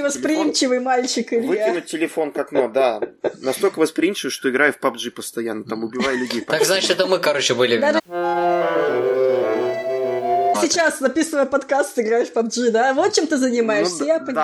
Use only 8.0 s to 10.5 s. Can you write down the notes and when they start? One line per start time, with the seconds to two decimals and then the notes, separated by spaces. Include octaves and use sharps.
8.08 F3
8.23 G#5
8.35 F3 F5
8.49 E5
8.62 E3 D5
8.75 D3 B4
8.88 B2 A4
9.02 C3 B4
9.15 C3 C5
9.29 B2
9.42 A2 E5
9.55 B2
9.85 C3
10.04 B2
10.21 B2 F5
10.35 C3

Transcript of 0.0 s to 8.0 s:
восприимчивый мальчик, Илья. Выкинуть телефон к окну, да. Настолько восприимчивый, что играю в PUBG постоянно, там убиваю людей. Так значит, это мы, короче, были виноваты.